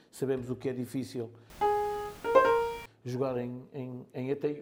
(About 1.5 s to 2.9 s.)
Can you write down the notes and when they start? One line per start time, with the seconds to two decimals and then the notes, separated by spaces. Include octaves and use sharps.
1.61 G#4
2.24 A#4
2.35 C5
2.45 A#4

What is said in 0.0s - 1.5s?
Sabemos o que é difícil